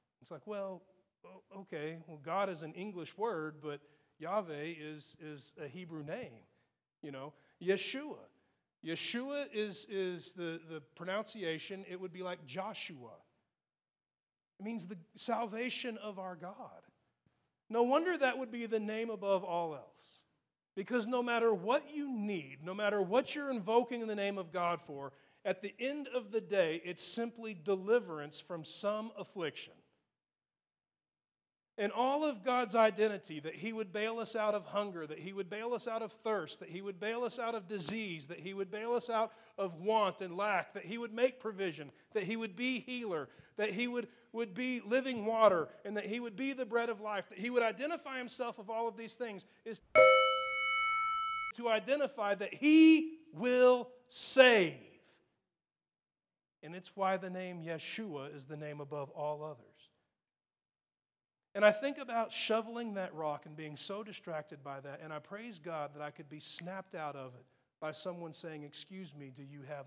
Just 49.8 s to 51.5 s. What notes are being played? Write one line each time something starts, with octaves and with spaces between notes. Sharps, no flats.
C5 D#5 E6 C#7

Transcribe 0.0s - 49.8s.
It's like, well, okay, well, God is an English word, but Yahweh is, is a Hebrew name. You know, Yeshua. Yeshua is, is the, the pronunciation, it would be like Joshua. It means the salvation of our God. No wonder that would be the name above all else. Because no matter what you need, no matter what you're invoking in the name of God for, at the end of the day, it's simply deliverance from some affliction. And all of God's identity that He would bail us out of hunger, that He would bail us out of thirst, that He would bail us out of disease, that He would bail us out of want and lack, that He would make provision, that He would be healer, that He would, would be living water, and that He would be the bread of life, that He would identify Himself of all of these things, is